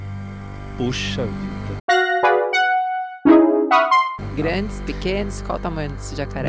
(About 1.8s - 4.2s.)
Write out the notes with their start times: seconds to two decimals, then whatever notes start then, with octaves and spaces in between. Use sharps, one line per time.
1.88 F#4 F5 F#6 A#6
2.23 F#4 G#4 B4 D5 F5
2.53 F#5
3.25 C#4 D#4 E4 G#4
3.71 E5 F#5 B5 C#6 D#6 F6
3.91 C6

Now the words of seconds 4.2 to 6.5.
Grandes, pequenos, qual o tamanho desse jacaré?